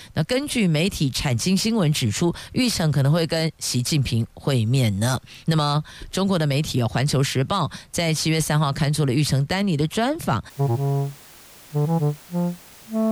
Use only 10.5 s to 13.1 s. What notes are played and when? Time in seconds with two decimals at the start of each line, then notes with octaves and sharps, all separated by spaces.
10.59 C#3
10.68 A#2
10.76 C#3
11.73 D3
11.87 E3
12.00 D3
12.31 F3
12.89 A3